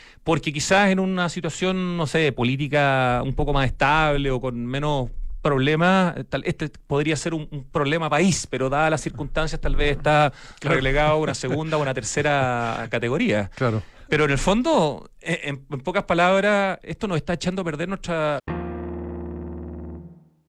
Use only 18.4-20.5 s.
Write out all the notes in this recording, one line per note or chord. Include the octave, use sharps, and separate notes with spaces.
D#2 F3